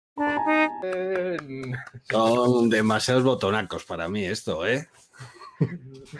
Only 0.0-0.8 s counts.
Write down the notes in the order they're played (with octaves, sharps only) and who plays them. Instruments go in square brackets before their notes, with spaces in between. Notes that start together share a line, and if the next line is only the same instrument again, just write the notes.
[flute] D4 [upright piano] A#5
[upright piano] A5
G#5 A#5
[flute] D#4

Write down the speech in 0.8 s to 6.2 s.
Son demasiados botonacos para mí esto, ¿eh?